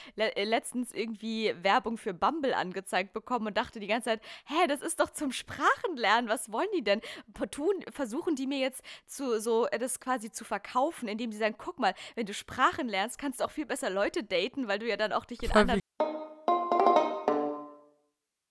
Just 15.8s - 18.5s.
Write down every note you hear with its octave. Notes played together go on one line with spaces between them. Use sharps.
D#4
F4
F4
G4
F4
D#4
D3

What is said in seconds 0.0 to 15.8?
le äh, letztens irgendwie Werbung für Bumble angezeigt bekommen und dachte die ganze Zeit, hä, das ist doch zum Sprachenlernen. Was wollen die denn? Tun, versuchen die mir jetzt zu so äh, das quasi zu verkaufen, indem sie sagen, guck mal, wenn du Sprachen lernst, kannst du auch viel besser Leute daten, weil du ja dann auch dich in Voll anderen